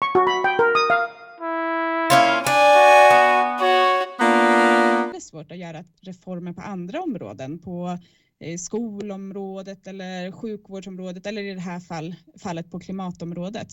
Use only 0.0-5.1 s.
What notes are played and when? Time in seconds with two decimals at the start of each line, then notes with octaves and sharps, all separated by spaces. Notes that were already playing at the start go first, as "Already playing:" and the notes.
0.02 C#6
0.15 F#4
0.27 B5
0.44 G5
0.59 A#4
0.75 D#6
0.90 F5
1.40 E4
2.10 A#3 C#4 F4
2.47 D4 G#5
2.75 F#4
3.11 B3
3.60 F#4 C#5
4.20 A#3 B3 D4 F4